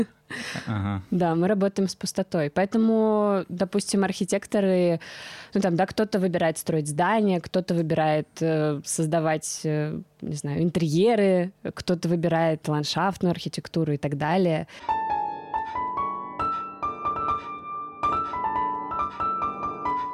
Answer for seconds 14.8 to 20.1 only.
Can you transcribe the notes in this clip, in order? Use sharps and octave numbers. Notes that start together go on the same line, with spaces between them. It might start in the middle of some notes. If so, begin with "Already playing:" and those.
A5
G#5
A5
B5
C#6
E6
D6
D6
E6
D6
D6
E6
B5
A5
B5
E6
D6
E6
D6
D6
B5